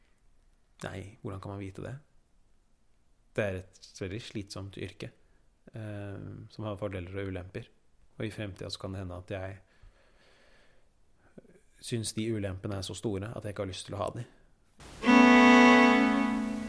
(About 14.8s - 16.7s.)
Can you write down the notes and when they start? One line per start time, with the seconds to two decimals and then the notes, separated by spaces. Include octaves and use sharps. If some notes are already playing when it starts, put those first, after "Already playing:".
15.05 A3 B3 C#4